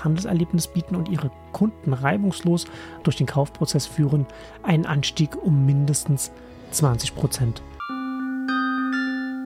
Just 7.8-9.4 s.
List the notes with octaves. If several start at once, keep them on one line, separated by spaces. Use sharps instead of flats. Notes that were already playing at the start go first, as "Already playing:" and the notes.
Already playing: D6 F6
C4
C4
C4 D#6 G6
C4
F6 A6
C4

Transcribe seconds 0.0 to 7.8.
Handelserlebnis bieten und ihre Kunden reibungslos durch den Kaufprozess führen, einen Anstieg um mindestens 20 Prozent